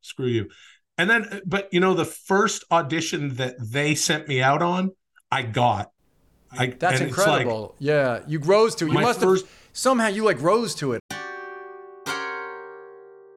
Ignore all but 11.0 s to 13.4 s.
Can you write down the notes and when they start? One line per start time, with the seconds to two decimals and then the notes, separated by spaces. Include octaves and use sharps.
11.10 F#4 G4 D5
12.06 G4 A#4 C5 C#5 F#5 G5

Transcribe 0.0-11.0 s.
Screw you. And then, but you know, the first audition that they sent me out on, I got. I, That's it's like- incredible. yeah, you rose to it. You must first- have somehow you like rose to it.